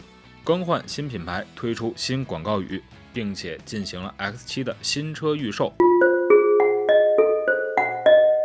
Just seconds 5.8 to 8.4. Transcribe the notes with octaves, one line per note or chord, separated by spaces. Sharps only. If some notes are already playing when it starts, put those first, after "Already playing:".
Already playing: F4
C5
G#4
F#5
D#5
A4
C5
F#5
D#5